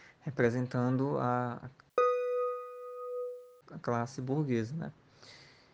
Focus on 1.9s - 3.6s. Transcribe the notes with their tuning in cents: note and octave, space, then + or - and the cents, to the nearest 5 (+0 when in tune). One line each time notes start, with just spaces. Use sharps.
B4 +0 D#6 +0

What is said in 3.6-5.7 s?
classe burguesa, né?